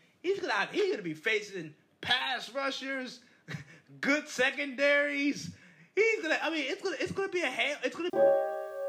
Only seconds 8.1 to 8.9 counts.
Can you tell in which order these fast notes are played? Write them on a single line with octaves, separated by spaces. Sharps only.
G4 C#5 D#5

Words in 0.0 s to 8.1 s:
he's gonna he's gonna be facing pass rushers, good secondaries. He's gonna. I mean, it's gonna. It's gonna be a. hell. It's gonna